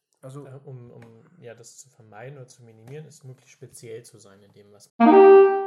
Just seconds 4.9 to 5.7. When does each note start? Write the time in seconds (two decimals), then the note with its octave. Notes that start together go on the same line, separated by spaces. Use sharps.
5.00 A#3
5.06 D#4
5.11 G4